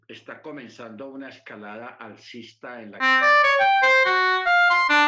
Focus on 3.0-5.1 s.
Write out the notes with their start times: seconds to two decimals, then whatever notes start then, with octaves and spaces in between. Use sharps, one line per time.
3.01 C4
3.22 D5
3.44 C#5
3.60 G5
3.83 C5
4.05 F#4
4.46 F5
4.70 C6
4.89 D4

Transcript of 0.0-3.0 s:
está comenzando una escalada alcista en la